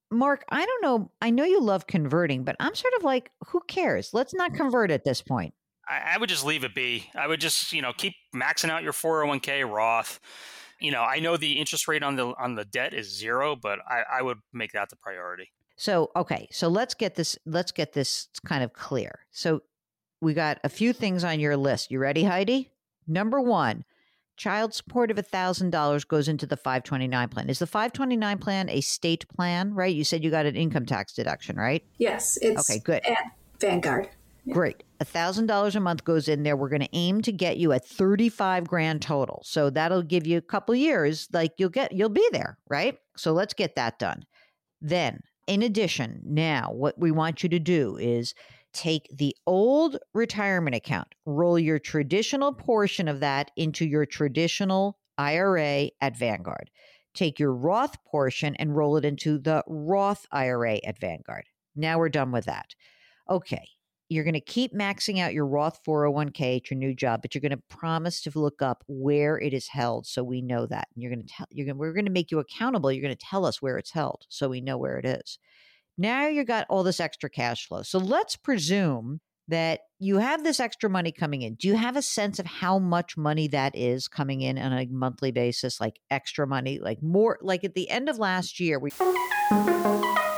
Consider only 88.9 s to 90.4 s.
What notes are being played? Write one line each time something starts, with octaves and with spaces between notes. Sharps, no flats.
F#4
B5
G#5
G#3
F4
G#3
B5
D#5